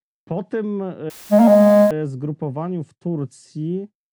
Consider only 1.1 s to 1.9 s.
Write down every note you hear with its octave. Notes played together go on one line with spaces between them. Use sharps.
G#3
A#3
G#3